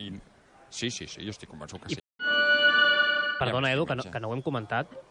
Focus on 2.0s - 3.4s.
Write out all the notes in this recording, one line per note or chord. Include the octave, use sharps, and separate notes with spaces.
D5 F#6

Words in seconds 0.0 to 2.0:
I... Sí, sí, sí, jo estic convençut que I sí.